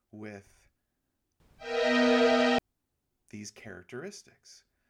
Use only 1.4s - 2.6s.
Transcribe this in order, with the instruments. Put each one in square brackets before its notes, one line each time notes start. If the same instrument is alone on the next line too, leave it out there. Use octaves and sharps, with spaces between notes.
[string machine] B3 A#4 D#5 E5 G5